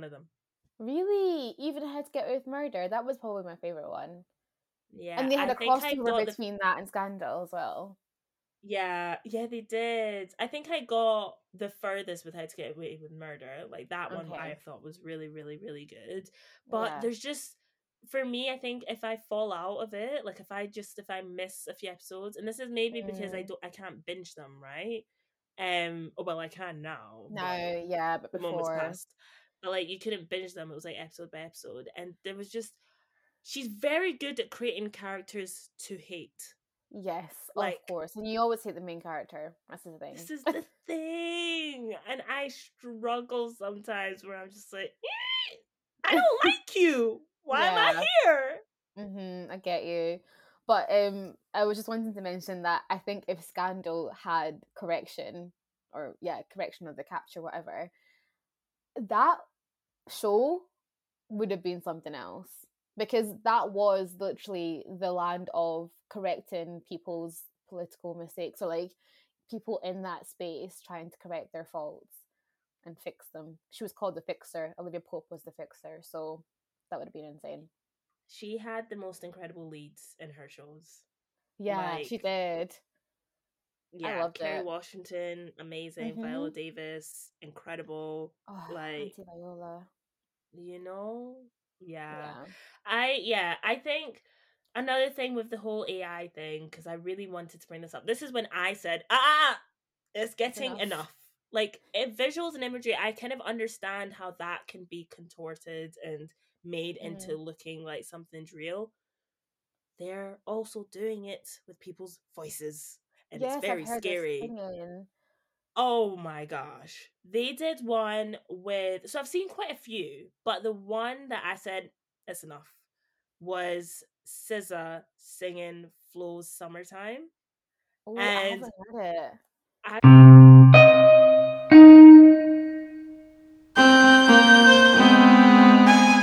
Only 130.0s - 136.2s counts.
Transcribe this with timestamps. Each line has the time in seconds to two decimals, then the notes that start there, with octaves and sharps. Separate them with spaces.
130.04 C3
130.74 D#5
131.72 D#4
133.77 C4 G6
134.27 A#3
134.67 C5
134.96 G#3 B3 C4
135.87 G#5